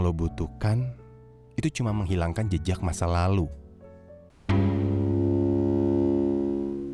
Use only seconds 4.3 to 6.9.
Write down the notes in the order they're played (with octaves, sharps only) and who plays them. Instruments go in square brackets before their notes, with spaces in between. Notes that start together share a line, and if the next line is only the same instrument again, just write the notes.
[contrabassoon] C#2 [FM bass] G2